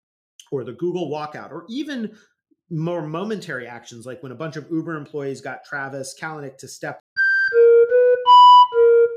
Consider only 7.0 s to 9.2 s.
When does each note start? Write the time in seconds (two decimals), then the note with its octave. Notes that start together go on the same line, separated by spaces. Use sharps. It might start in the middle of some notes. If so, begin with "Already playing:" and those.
7.17 G6
7.54 A#4
7.91 B4
8.27 B5
8.74 A#4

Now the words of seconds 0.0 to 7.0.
or the Google walkout, or even more momentary actions like when a bunch of Uber employees got Travis Kalanick to step